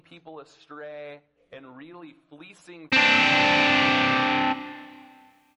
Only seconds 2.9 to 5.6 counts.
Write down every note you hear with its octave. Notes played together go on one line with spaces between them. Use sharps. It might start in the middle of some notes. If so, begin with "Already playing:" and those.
C4 D4